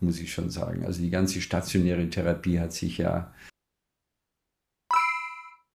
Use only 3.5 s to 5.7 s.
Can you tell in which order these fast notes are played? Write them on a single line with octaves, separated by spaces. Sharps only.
B5 E6 D7 C7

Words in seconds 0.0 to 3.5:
muss ich schon sagen. Also die ganze stationäre Therapie hat sich ja